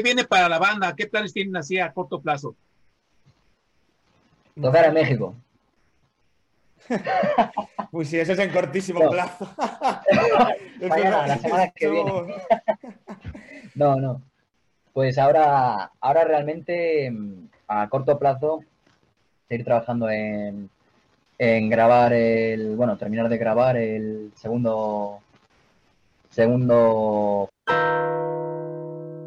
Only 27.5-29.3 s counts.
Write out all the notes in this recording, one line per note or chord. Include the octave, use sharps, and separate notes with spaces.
D#3 F4 B4 A#5 E6 G6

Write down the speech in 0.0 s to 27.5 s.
viene para la banda? ¿Qué planes tienen así a corto plazo? Tocar en México. Uy, sí, eso es en cortísimo No. plazo. Eso- Mañana, la semana que eso- viene. No, no. Pues ahora, ahora realmente mm, a corto plazo seguir trabajando en, en grabar el, bueno, terminar de grabar el segundo segundo